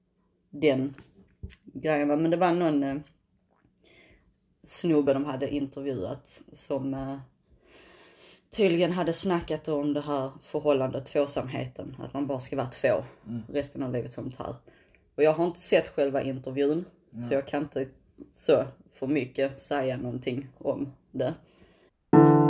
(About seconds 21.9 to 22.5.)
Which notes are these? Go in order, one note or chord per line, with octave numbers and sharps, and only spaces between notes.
D3 E3